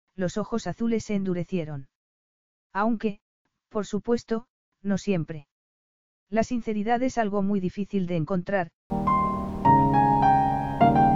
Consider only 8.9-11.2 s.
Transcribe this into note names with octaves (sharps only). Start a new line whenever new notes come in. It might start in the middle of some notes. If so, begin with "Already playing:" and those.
Already playing: D#2 D#3 G3 A#3
C6
D#2 C#3 G#3 A#5
G#5
G5
D#2 C#3 G3 A#3 F5
G5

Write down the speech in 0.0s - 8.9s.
los ojos azules se endurecieron. Aunque, por supuesto, no siempre. La sinceridad es algo muy difícil de encontrar,